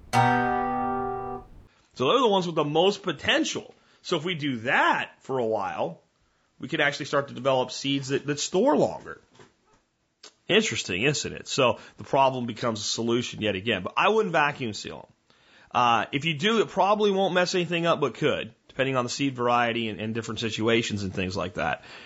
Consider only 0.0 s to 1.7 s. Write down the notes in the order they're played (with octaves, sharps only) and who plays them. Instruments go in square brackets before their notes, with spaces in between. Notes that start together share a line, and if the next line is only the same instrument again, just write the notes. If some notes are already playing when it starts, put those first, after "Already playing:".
[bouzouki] B2 B3 G4 A#4